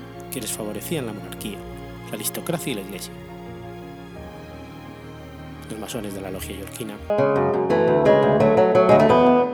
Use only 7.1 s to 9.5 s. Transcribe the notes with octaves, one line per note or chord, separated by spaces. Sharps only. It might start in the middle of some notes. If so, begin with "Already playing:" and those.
Already playing: G#3
C#3
F#2
F#2
E3 A3
D2
C#3 G#3
D2
F#3 A3
F#3
F#3
D2 G#3
A3
E2 B3
E2